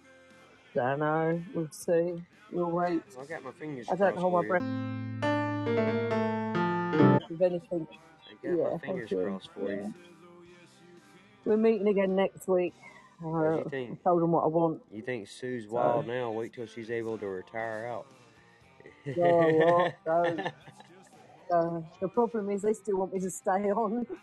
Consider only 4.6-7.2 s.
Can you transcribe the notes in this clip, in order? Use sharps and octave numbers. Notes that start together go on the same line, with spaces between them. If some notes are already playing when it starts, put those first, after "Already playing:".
Already playing: A2 C4
D4
A#3
A3
A#3
A3
F3
D#3
C3 F3 G3 D4 A4